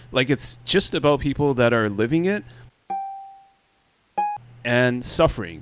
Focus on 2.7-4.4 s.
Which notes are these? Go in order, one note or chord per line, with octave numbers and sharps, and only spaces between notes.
G5
G#5